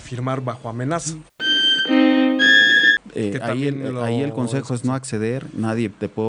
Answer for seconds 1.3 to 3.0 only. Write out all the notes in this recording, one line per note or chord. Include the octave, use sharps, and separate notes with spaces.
G6
C4 D#4
G#6 A6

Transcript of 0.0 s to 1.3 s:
a firmar bajo amenaza.